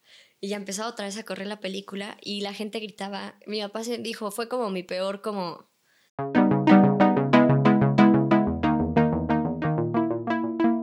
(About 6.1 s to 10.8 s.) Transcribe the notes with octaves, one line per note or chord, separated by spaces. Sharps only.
C#3
G3 B3 D#4
C#3
G3 B3 D#4
C#3
G3 B3 D#4
C#3
G#3 B3 E4
C#3
G#3 B3 E4
C#3
G#3 B3 E4
C#3
G#3 B3 E4
E2
D#3 A#3 D#4
E2
D#3 A#3 D#4
E2
D#3 A#3 D#4
E2
D#3 A#3 D#4
A#2
A#3 E4
A#2
A#3 E4
A#2
A#3 E4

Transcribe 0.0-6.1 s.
Y ya empezaba otra vez a correr la película y la gente gritaba. Mi papá dijo, fue como mi peor, como,